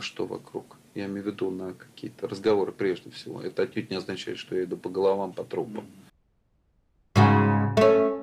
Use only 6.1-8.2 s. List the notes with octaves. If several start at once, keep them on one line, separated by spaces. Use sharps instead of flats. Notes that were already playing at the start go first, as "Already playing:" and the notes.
G#2 C#3 F#4
A3 C#4